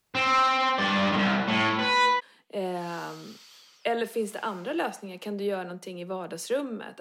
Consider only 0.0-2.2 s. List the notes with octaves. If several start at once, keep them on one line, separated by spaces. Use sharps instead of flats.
C4
G2 D5
C2 G#2
A2
B4